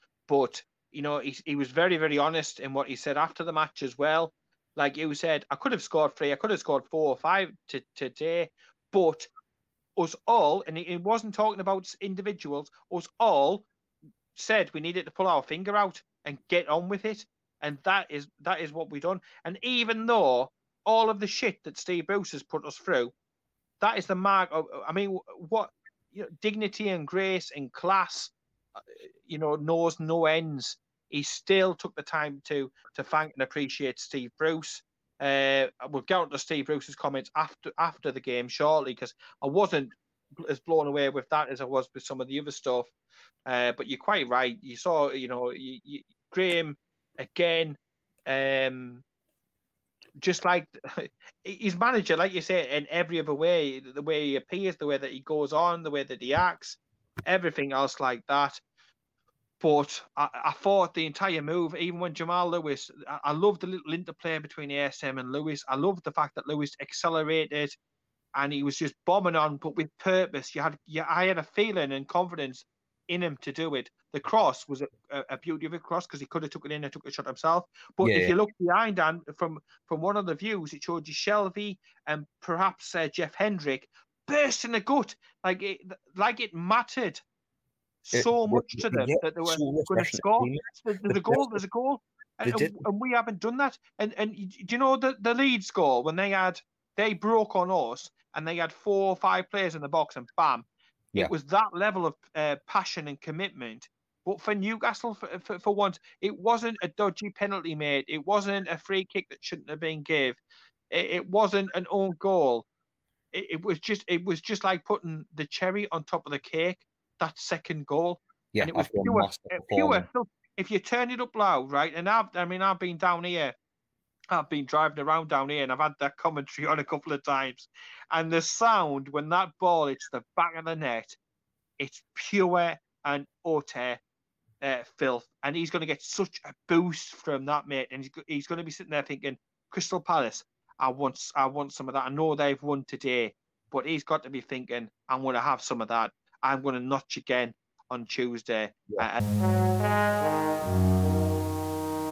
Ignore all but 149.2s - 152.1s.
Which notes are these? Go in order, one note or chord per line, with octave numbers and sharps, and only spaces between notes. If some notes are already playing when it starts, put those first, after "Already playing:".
Already playing: G#2
F#3
G#3
D#3
F#2
D#3